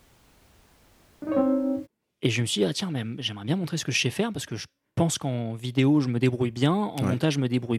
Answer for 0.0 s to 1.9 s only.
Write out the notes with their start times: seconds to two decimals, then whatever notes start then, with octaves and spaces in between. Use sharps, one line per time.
1.22 D4
1.27 D#4
1.32 C#5
1.36 C4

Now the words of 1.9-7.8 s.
Et je me suis dit, ah, tiens, j'aimerais bien montrer ce que je sais faire parce que je pense qu'en vidéo, je me débrouille bien, en montage, je me débrouille